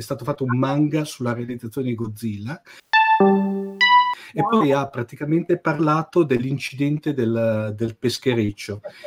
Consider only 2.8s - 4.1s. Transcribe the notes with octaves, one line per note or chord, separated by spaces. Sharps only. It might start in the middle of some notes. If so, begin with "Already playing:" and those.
A5
G3
B5